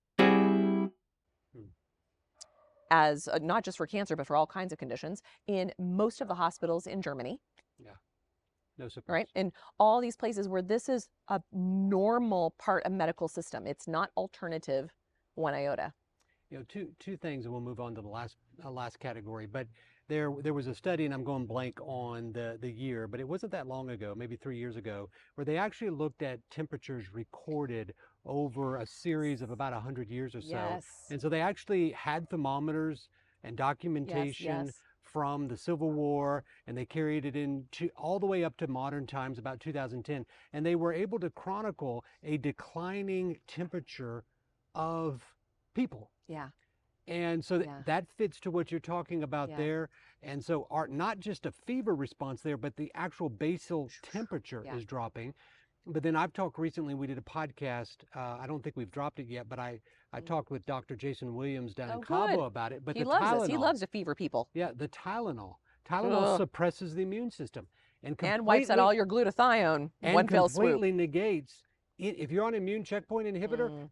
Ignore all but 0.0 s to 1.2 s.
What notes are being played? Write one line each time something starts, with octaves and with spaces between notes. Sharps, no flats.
G3 C4 E4 F#4 G#4